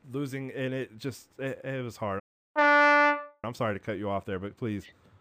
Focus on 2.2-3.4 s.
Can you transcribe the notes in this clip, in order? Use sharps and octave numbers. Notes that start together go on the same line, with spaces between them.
D4